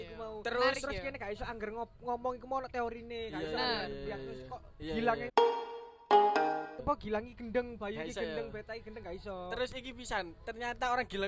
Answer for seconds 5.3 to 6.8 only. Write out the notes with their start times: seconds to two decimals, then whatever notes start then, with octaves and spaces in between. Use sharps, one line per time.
5.37 A#4
6.11 G#3 G#4
6.36 D#3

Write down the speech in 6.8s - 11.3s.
apa gilangi gendeng bayu gendeng betai gendeng gak iso Terus iki pisan, ternyata orang gila